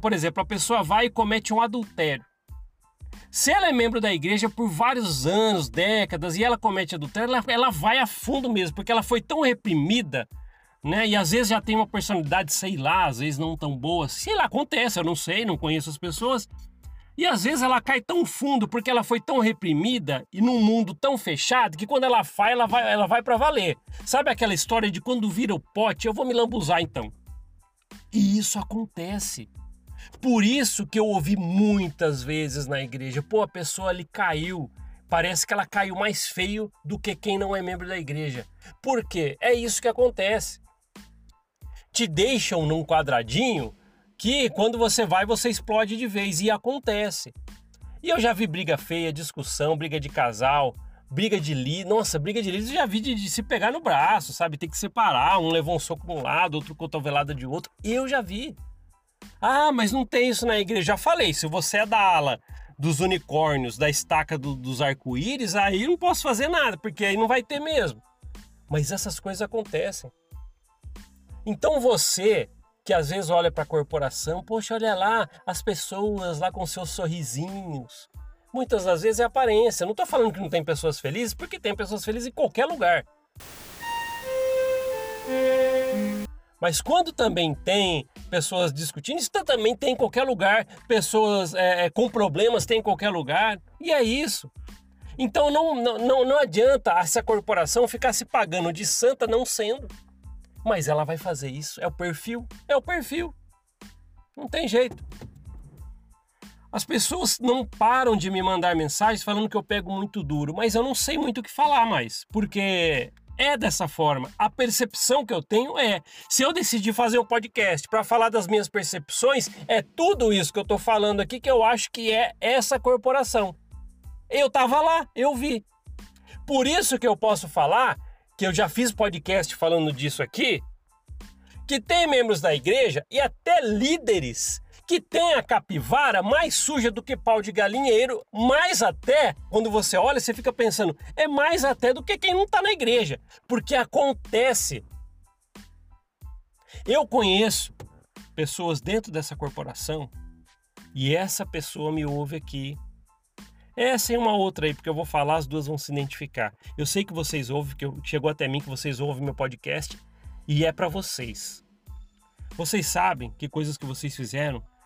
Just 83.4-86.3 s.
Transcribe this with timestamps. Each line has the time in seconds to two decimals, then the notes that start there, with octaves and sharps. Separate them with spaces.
83.80 A#5
84.23 C5
84.89 A4
85.26 C4
85.91 G#3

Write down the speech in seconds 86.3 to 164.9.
Mas quando também tem pessoas discutindo, isso também tem em qualquer lugar. Pessoas é, é, com problemas tem em qualquer lugar. E é isso. Então não, não, não adianta essa corporação ficar se pagando de santa não sendo. Mas ela vai fazer isso. É o perfil. É o perfil. Não tem jeito. As pessoas não param de me mandar mensagens falando que eu pego muito duro, mas eu não sei muito o que falar mais, porque é dessa forma. A percepção que eu tenho é: se eu decidir fazer um podcast para falar das minhas percepções, é tudo isso que eu estou falando aqui que eu acho que é essa corporação. Eu estava lá, eu vi. Por isso que eu posso falar que eu já fiz podcast falando disso aqui, que tem membros da igreja e até líderes que tem a capivara mais suja do que pau de galinheiro, mais até, quando você olha, você fica pensando, é mais até do que quem não está na igreja, porque acontece. Eu conheço pessoas dentro dessa corporação e essa pessoa me ouve aqui. Essa e uma outra aí, porque eu vou falar, as duas vão se identificar. Eu sei que vocês ouvem, que chegou até mim que vocês ouvem meu podcast e é para vocês. Vocês sabem que coisas que vocês fizeram,